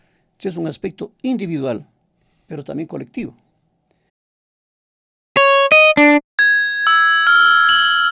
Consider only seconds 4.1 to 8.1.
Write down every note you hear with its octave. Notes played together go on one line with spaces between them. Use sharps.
C#5
D#5
D4
G#6
E6
F6
F#7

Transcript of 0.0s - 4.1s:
Es un aspecto individual, pero también colectivo.